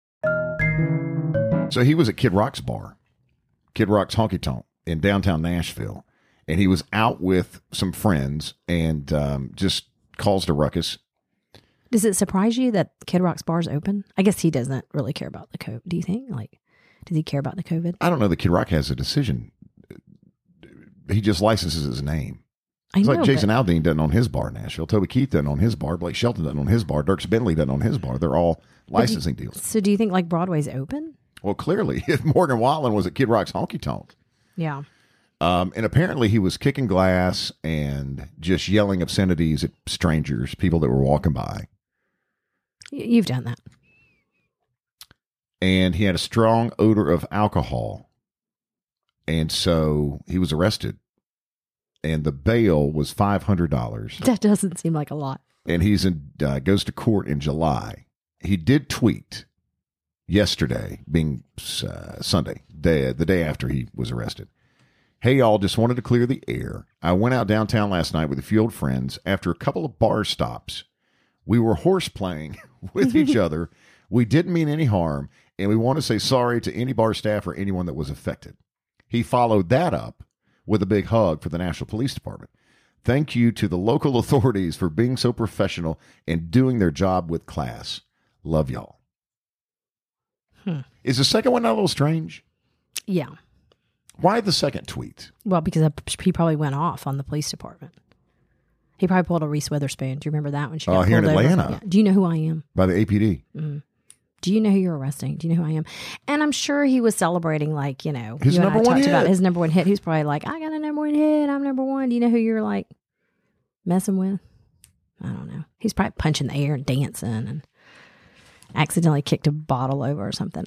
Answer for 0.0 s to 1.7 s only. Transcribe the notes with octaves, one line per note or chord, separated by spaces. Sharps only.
E2 B2 D#5 F6
A1 D#3 D#5 G#6 C7
C#3 E3
D#3
A2 C#5
E3 G3 B3 D4 F4 B4